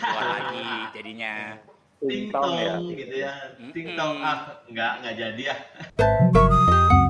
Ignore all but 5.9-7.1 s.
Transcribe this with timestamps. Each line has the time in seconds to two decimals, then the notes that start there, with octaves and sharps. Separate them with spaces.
5.99 G#1 B4 C5 E5 A5
6.19 C3 F3 F#3
6.35 G1 A#4 E5 C#6
6.50 D#6
6.68 F2 G4 D#5
6.90 C#2 F#2 C4 F#5